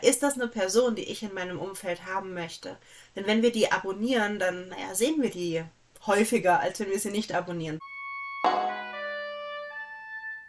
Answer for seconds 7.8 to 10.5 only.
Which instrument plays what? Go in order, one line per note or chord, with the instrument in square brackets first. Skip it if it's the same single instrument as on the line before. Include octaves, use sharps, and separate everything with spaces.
[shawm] C#6
[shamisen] G#3 F#4
[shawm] B4
D5
A5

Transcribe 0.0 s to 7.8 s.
ist das eine Person, die ich in meinem Umfeld haben möchte? Denn wenn wir die abonnieren, dann naja, sehen wir die häufiger, als wenn wir sie nicht abonnieren